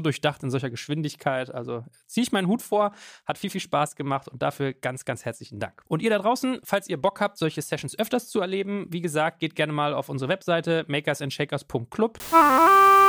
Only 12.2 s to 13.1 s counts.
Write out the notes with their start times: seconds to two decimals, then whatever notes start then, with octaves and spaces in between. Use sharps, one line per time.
12.34 E4
12.42 D4
12.50 C4
12.58 E4
12.67 G4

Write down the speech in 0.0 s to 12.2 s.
durchdacht in solcher Geschwindigkeit. Also ziehe ich meinen Hut vor, hat viel, viel Spaß gemacht und dafür ganz, ganz herzlichen Dank. Und ihr da draußen, falls ihr Bock habt, solche Sessions öfters zu erleben, wie gesagt, geht gerne mal auf unsere Webseite makersandshakers.club.